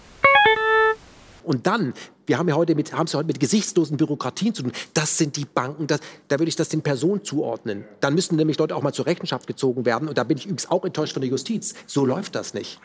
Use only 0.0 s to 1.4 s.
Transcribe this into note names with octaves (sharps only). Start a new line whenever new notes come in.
C#5
G#5
A4
A4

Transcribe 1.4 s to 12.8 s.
Und dann, wir haben ja heute mit, haben es ja heute mit gesichtslosen Bürokratien zu tun. Das sind die Banken, das, da würde ich das den Personen zuordnen. Dann müssten nämlich Leute auch mal zur Rechenschaft gezogen werden. Und da bin ich übrigens auch enttäuscht von der Justiz. So läuft das nicht.